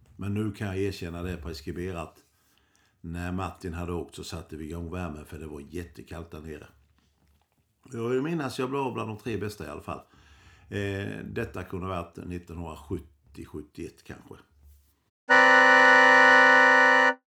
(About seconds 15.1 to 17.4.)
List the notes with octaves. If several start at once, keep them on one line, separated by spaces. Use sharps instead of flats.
C4 B4 D5 A#5 F#6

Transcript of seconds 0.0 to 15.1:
Men nu kan jag erkänna det preskriberat. När Martin hade åkt så satte vi igång värmen för det var jättekallt där nere. Jag vill minnas jag blev bland de tre bästa i alla fall. Eh, detta kunde ha varit 1970-71 kanske.